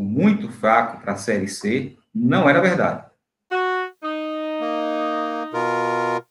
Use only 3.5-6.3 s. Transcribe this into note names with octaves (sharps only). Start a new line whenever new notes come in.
F#4
D#4
A#3
B2 F4 A#4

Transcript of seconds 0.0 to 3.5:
muito fraco para a Série C, não era verdade.